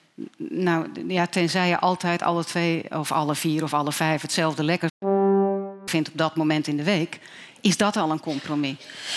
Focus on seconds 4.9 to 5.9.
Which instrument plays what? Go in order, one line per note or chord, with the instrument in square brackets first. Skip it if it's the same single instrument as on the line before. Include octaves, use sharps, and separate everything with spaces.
[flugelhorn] G3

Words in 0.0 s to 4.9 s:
Nou, ja, tenzij je altijd alle twee of alle vier of alle vijf hetzelfde lekker